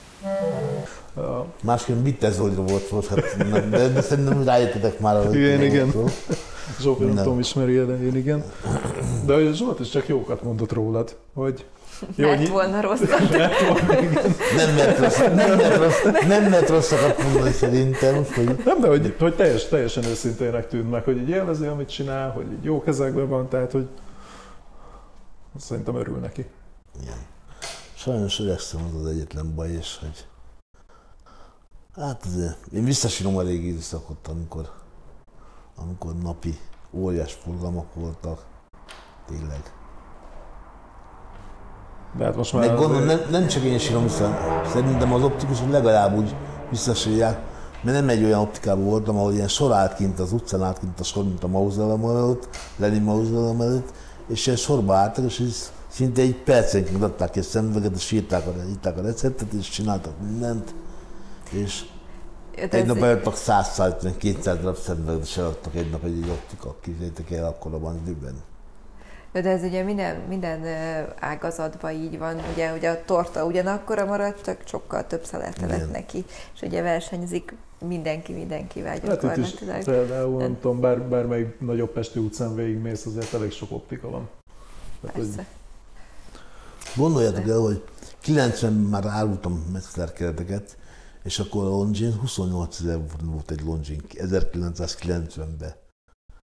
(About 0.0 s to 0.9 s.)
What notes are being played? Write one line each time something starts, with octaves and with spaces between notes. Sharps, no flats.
G3
E3
C3
D3